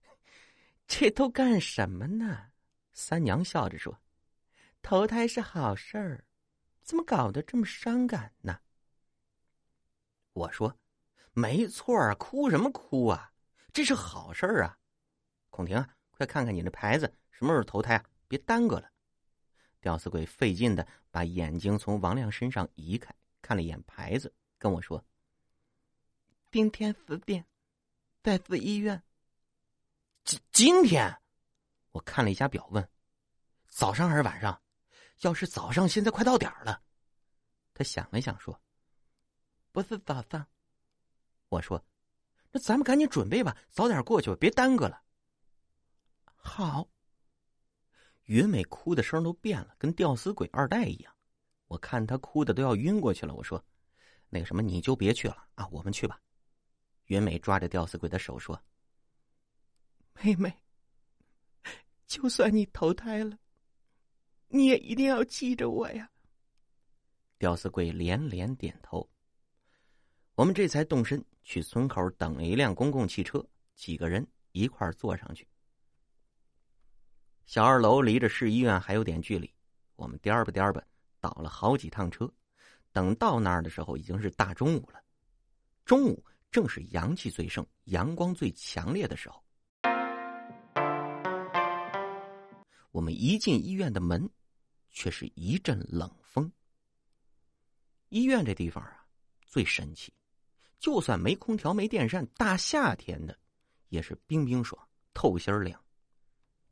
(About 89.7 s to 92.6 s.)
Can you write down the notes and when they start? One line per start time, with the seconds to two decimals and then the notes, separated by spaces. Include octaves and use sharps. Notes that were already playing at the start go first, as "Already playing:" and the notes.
89.84 A#3 C4 F4
90.76 D3 F3 E4
91.25 F#3
91.54 F3 C5 D5
91.94 G3